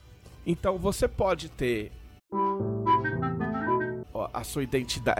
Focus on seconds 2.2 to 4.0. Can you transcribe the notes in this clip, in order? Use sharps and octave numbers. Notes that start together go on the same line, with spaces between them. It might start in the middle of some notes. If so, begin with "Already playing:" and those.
G3 E4
A2
C3 E4
D#4
E2
C4
A3 B3
C4
D#4
B2 E4
D#4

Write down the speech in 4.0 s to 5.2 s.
a sua identidade.